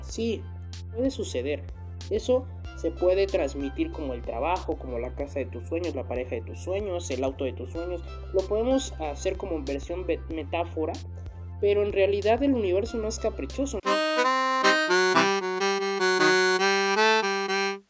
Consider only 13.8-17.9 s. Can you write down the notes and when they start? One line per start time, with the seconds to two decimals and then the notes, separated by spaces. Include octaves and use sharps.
13.86 G3 C4 D#4
14.18 B3
14.24 C4
14.64 G3 C4 D#4
14.89 F#3
15.15 C3 E3 G3
15.41 F#3
15.60 G3
15.80 G3
16.00 F#3
16.20 D#3 F#3
16.59 G3
16.96 A3
17.22 G3
17.48 G3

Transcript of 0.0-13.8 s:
Sí, puede suceder. Eso se puede transmitir como el trabajo, como la casa de tus sueños, la pareja de tus sueños, el auto de tus sueños. Lo podemos hacer como versión metáfora, pero en realidad el universo no es caprichoso.